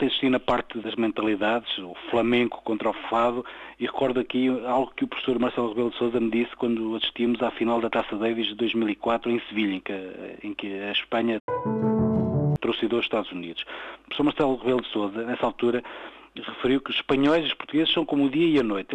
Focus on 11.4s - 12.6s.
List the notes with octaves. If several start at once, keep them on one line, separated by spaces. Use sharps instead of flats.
B4
A3
A3
F#2
F#2
D3